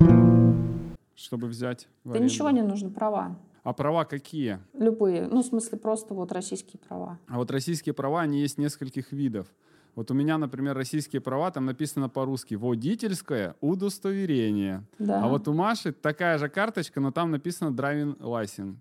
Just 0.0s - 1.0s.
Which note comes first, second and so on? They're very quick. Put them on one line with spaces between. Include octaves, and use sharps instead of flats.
E3 F3 A#2